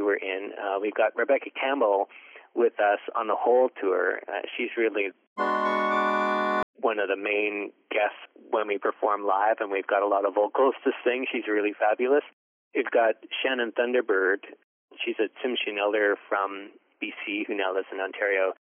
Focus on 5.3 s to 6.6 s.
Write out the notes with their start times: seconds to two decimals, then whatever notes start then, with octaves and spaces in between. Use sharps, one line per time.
5.37 G#3 B3 D4 F#4 C6
5.64 C#6
5.91 D6